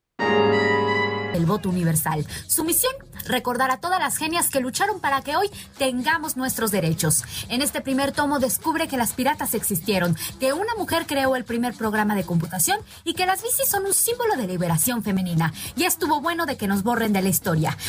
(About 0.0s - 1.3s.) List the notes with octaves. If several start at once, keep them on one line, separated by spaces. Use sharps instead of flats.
G#2 G3 A#3 C#4 G#4 A#5
B5
B5